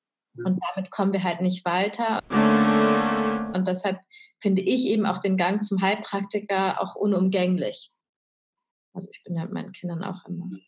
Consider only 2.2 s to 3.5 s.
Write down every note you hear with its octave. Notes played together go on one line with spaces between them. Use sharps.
D3 A3 A#3 C4 C#4